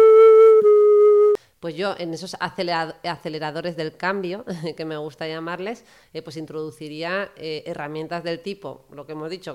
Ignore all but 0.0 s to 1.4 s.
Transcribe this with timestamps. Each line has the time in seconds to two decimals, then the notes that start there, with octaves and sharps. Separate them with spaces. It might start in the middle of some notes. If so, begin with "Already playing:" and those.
Already playing: A4
0.63 G#4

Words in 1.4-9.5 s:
Pues yo en esos aceleradores del cambio, que me gusta llamarles, eh, pues introduciría eh, herramientas del tipo, lo que hemos dicho,